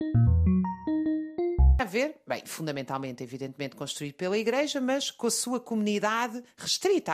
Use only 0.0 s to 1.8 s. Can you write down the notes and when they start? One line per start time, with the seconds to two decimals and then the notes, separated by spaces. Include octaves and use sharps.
0.01 D#4
0.14 A#2
0.27 E2
0.46 F#3
0.64 A#5
0.87 D#4
1.06 D#4
1.38 F4
1.59 C2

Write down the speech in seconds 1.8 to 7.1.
a ver, bem, fundamentalmente, evidentemente, construído pela igreja, mas com a sua comunidade restrita,